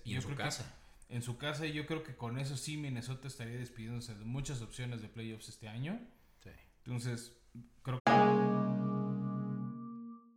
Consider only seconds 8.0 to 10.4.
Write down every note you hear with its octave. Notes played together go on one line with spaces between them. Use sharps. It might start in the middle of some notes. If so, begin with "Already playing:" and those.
C2 C#3 G#3 A#3 C#5 G#5 D6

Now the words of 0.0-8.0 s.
Y en su casa. En su casa, y yo creo que con eso sí Minnesota estaría despidiéndose de muchas opciones de playoffs este año. Sí. Entonces, creo